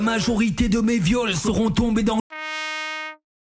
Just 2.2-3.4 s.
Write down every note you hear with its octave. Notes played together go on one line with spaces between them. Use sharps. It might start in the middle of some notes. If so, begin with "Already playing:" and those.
D#4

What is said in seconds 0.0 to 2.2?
majorité de mes viols seront tombés dans